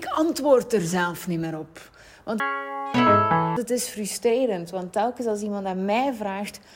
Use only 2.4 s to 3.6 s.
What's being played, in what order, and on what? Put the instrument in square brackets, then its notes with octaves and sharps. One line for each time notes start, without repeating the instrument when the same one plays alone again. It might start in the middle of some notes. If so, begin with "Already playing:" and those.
Already playing: [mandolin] C#4 G#4 C#5
[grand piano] B2 B3 [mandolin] E4 A4 C#5
[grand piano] G#2 G#3
E3